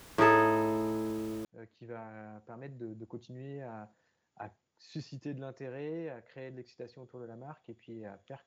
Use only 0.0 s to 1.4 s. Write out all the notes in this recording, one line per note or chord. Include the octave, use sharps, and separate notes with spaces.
A2 D#4 G#4 A4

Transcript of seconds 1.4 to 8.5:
qui va permettre de, continuer à, à, susciter de l'intérêt, à créer de l'excitation autour de la marque et puis à faire